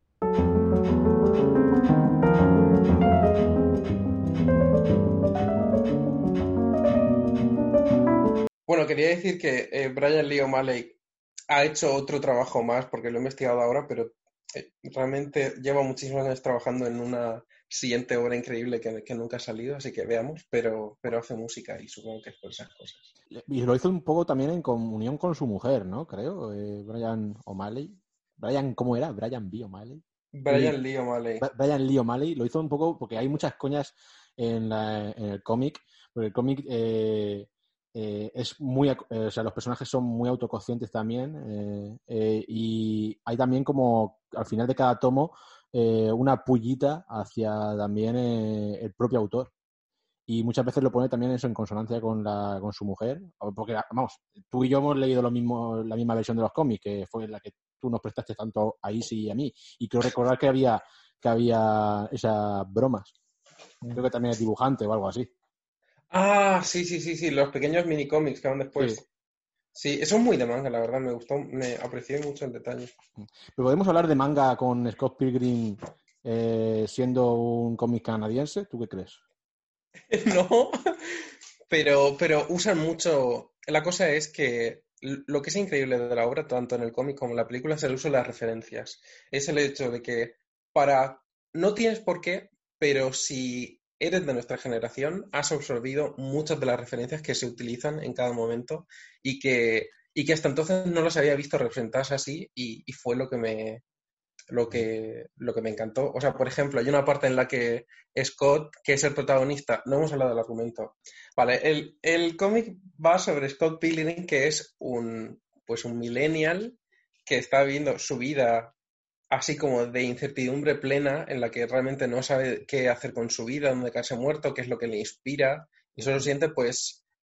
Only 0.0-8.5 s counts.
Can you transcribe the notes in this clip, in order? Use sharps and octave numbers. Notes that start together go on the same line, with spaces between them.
F#3 A4
F2
A3
F#3
E2
A3
G3
C#3
C4
B3
D#3
D#3
F3 A#4
F#2
A3
F#3
F2
F2 F5
E5
G#3 D#5
E2
C4
G3
G2
C4
E3
E2
C5
E2 C#5
A3 D5
G2
C#4
G3 D5
F#5
G#2
E5
A#3 D#5
A3 C#5
D3
C#4
F#3
F#2
A#3
A#3 D#5
D5
B2 D#5
B2
A#3
B2
D4
C#4 D5
B2
E4
A3